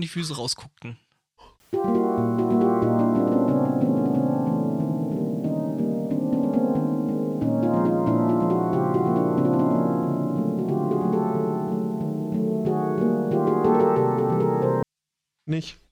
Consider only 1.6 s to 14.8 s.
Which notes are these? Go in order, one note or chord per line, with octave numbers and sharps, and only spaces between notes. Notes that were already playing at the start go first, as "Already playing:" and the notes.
F4 G4
G3 A#3
E4 F#4
A#2
E4 F#4
G3 A#3 F#4
F4 G4
A#2 D#4 F4
D4 E4
G3 A#3 C4 D4
D4
B3 C#4
C#3 C4 D4
C4 D4
E3 A3 B3 C#4
D4
C#4
C#3 C4 D4
E3 A3
D#3
G3
A#3
D#3 C#4 D#4
G3 A#3
D#3 C4 D4
B3 C#4
G#3
A#3 C4
D#3
G#3
A#2 C#4 D#4
D#4 F4
F3 G#3
D#4 F4
A#2 D4 E4
D#4 F4
F3 G#3
E4 F#4
C#3 F4 G4
E4 F#4
F3 A#3
D4 E4
C#3 C4 D4
F4
E4
C#4 D#4
F3 A#3
D3
F#3 A3
F#4
D3 F4 G4
F#4 G#4
F#3 A3
G4 A4
D#3
F#3 A3
D#3
F#3 A3
D#3 F#4 G#4
G3 A#3
D#3 F4 G4
F#4 G#4
G3 A#3 G4 A4
A#4
G4 A4
C3 G4 A4
G4 A4
E3 G3
G#4 A#4
C3 A#4 C5